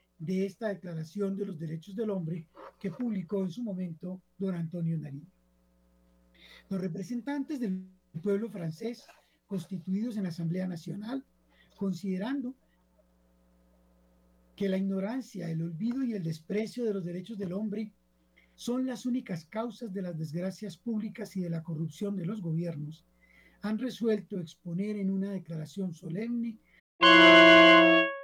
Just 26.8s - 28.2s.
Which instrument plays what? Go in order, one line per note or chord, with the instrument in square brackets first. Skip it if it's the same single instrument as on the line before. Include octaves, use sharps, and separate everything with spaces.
[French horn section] F3 E4 [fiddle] C#5 [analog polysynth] C6 F#6